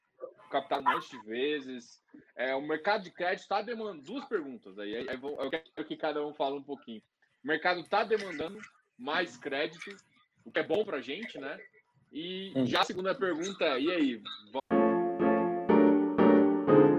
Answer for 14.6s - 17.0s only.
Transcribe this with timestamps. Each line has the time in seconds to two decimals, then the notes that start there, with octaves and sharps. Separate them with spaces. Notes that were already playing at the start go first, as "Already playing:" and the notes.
14.71 F3 A3 C#4 F4
15.19 F3 A3 C#4 F4
15.69 F#3 A3 D4 G4 A#4
16.18 F#3 A3 D4 G4 A#4
16.67 D3 F3 G#3 C4 D#4